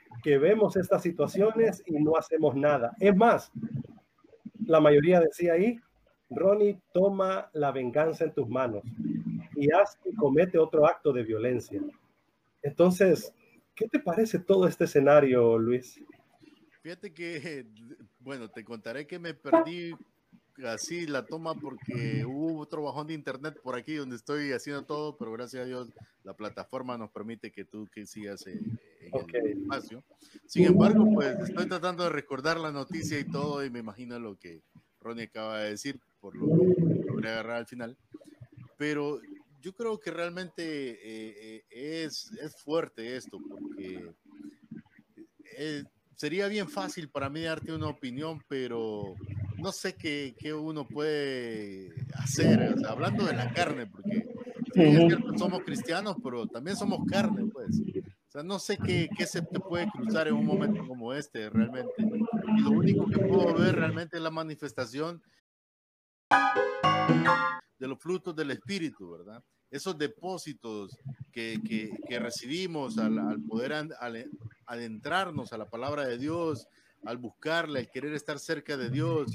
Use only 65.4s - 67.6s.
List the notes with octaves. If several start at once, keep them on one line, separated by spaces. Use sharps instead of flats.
G5 G#5 B5 D#6 F#6 G#6
G#4 B4 C5
G#1 F#5 C#6 D6 F7
D#3 E3 B3
A5 C6 D6 F6 G#6 A#6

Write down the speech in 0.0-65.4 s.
que vemos estas situaciones y no hacemos nada. Es más, la mayoría decía ahí, Ronnie, toma la venganza en tus manos y haz y comete otro acto de violencia. Entonces, ¿qué te parece todo este escenario, Luis? Fíjate que, bueno, te contaré que me perdí así la toma porque hubo otro bajón de internet por aquí donde estoy haciendo todo, pero gracias a Dios la plataforma nos permite que tú que sigas en, el espacio. Sin embargo, pues estoy tratando de recordar la noticia y todo y me imagino lo que Ronnie acaba de decir, por lo que logré agarrar al final. Pero yo creo que realmente eh, eh, es, es, fuerte esto, porque eh, sería bien fácil para mí darte una opinión, pero no sé qué, qué uno puede hacer, hablando de la carne, porque somos cristianos, pero también somos carne, pues. O sea, no sé qué, qué se te puede cruzar en un momento como este, realmente. Y lo único que puedo ver realmente es la manifestación